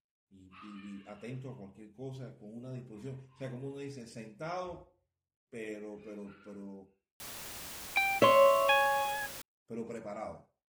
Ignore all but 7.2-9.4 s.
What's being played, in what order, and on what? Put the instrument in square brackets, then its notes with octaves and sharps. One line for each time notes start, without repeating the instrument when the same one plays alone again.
[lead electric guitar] G5
[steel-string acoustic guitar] C#5 [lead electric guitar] E5 C6
[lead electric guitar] G#5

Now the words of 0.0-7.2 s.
Y, y, atento a cualquier cosa, con una disposición. O sea, como uno dice, sentado, pero, pero, pero,